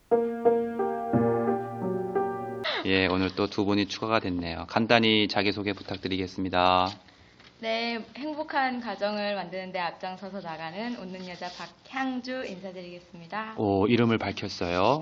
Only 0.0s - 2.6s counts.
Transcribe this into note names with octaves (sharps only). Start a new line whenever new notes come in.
A#3
A#3
G4
A#2
G4
F#3
G4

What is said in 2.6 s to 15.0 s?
예, 오늘 또 두 분이 추가가 됐네요. 간단히 자기소개 부탁드리겠습니다. 네, 행복한 가정을 만드는데 앞장서서 나가는 웃는 여자 박향주 인사드리겠습니다. 오, 이름을 밝혔어요.